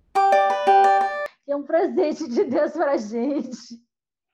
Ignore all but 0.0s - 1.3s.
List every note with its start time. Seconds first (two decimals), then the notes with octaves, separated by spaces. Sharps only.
0.15 G4 D6
0.32 D5
0.50 B4
0.67 G4
0.84 D5
1.01 D5